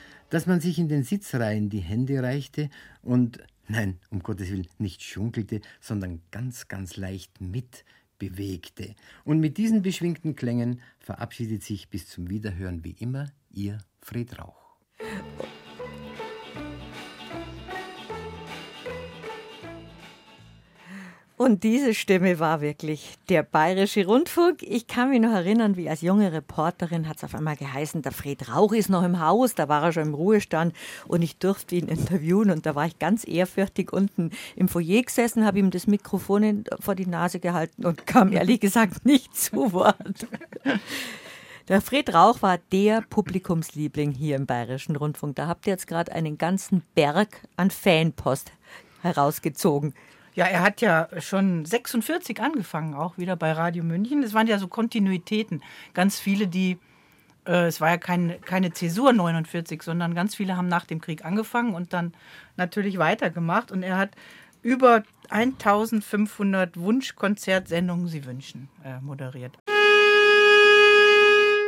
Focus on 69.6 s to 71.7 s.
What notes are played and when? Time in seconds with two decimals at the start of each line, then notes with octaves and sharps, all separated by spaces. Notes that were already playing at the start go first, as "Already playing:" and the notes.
69.70 G#4